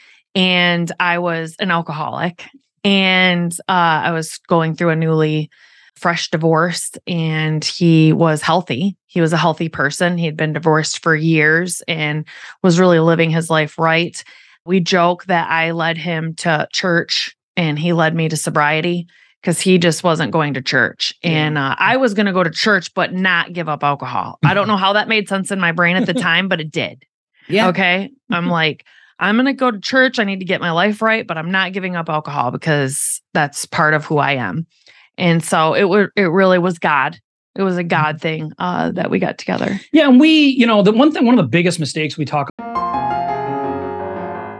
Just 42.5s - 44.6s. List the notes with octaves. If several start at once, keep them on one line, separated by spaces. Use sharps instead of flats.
A#3
F3 C6
C3 G#5
F3 F5
C3 G#4
C#3
F#2
F#2
G#1
F3
G#1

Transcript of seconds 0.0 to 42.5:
And I was an alcoholic. And uh, I was going through a newly fresh divorce and he was healthy. He was a healthy person. He had been divorced for years and was really living his life right. We joke that I led him to church and he led me to sobriety because he just wasn't going to church. Yeah. And uh, I was going to go to church, but not give up alcohol. I don't know how that made sense in my brain at the time, but it did. Yeah. Okay. I'm like, I'm going to go to church. I need to get my life right, but I'm not giving up alcohol because that's part of who I am. And so it was, it really was God. It was a God thing uh, that we got together. Yeah, and we, you know, the one thing, one of the biggest mistakes we talk